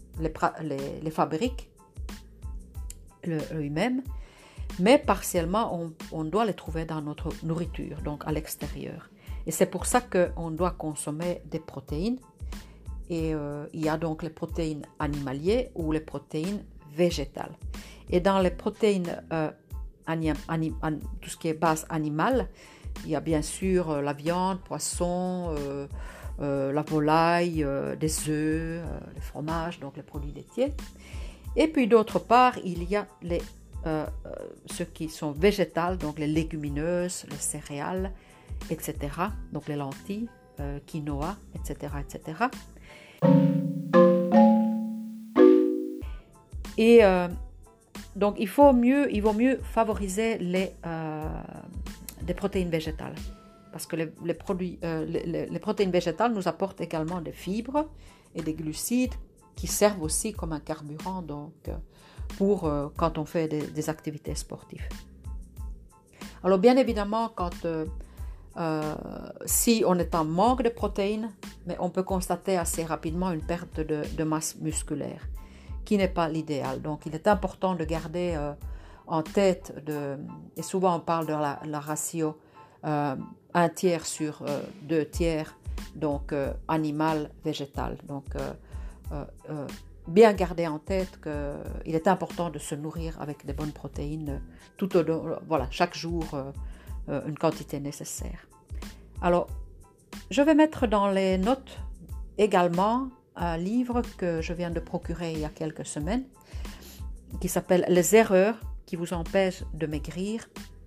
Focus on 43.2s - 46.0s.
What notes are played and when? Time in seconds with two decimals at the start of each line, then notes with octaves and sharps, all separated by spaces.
43.22 D#3 E3 F#3 C4 C#4
43.93 F#3 A#3 F4 C5 C6 D6
44.32 A3 C#5 G#5
45.36 C4 D#4 F#4 B4